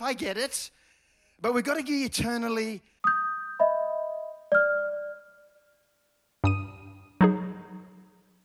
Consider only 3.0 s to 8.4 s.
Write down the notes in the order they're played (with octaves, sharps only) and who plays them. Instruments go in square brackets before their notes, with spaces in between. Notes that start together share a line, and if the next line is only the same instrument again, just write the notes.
[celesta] D#6 G6
D#5 E5 B5
D5 F6
[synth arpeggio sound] G2 D#6 D#7
F#3 D#4 G#4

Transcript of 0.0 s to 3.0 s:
I get it. But we've got to be eternally